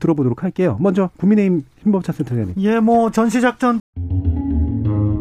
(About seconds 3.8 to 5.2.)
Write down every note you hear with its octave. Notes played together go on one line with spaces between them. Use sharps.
F2
F#2
E2
C#4
D#2
A2
G#2
D#1